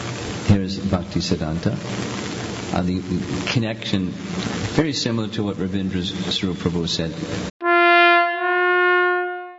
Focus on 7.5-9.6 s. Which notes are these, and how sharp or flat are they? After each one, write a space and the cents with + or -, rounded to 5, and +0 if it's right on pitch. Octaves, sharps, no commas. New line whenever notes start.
F4 -15
F4 +45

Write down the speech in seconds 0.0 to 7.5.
Here's Bhakti Siddhanta. Uh, the connection, very similar to what Ravindra Swarup Prabhu said